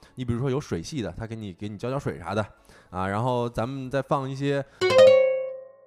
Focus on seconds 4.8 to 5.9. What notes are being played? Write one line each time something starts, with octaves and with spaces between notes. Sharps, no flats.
F#4
C5
D#5
C#5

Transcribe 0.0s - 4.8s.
你比如说有水系的，他给你给你浇浇水啥的啊，然后咱们再放一些